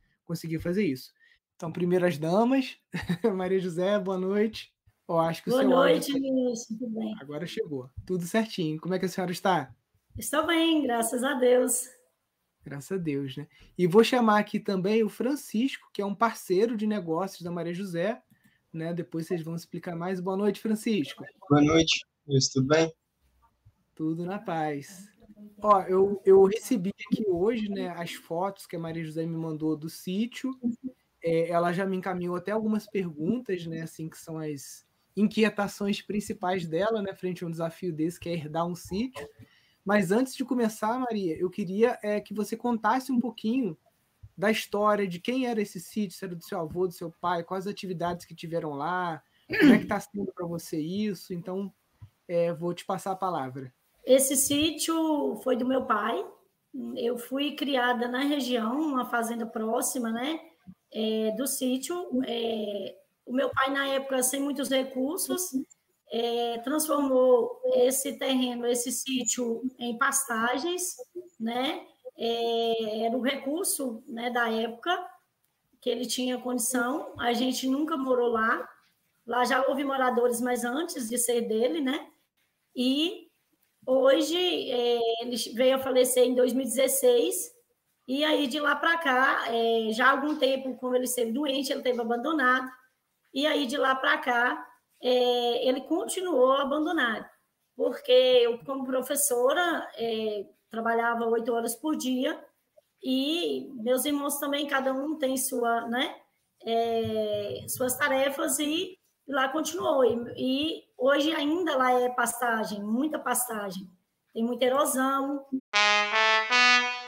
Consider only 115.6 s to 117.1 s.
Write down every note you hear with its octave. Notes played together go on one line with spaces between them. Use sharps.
G#3
A3
B3